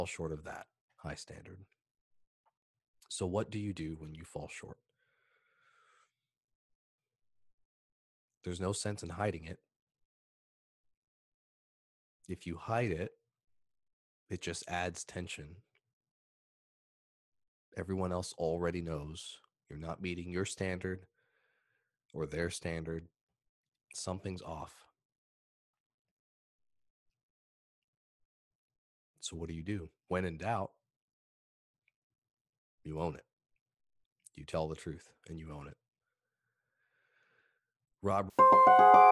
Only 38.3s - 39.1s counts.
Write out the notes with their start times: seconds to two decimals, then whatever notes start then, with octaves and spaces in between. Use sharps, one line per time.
38.39 C5
38.52 C6
38.67 F#5
38.79 G#4
38.94 D6